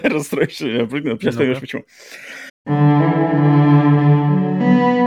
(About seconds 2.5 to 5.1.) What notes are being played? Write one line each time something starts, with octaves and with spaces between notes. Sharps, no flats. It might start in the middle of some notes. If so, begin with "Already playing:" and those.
D3
E3
D3
D3
F#3
B3